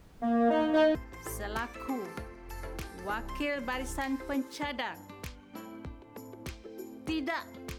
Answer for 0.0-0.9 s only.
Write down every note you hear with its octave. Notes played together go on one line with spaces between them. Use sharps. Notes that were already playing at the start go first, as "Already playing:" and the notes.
A#3
D#4
D#4